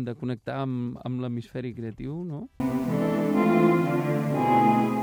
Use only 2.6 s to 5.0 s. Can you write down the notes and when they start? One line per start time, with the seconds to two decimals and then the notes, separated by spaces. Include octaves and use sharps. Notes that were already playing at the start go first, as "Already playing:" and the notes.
Already playing: C3 B3
2.86 E3 G#3 D4 A4
3.34 E3 A3 C4 F4
3.83 D3 A3 D4
4.31 B2 A3 C4 E4 G#4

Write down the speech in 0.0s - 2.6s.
de connectar amb, amb l'hemisferi creatiu, no?